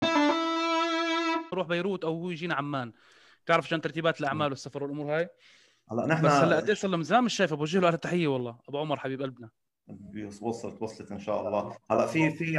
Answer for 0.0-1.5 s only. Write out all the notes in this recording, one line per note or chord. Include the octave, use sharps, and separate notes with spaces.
E4
D4
E4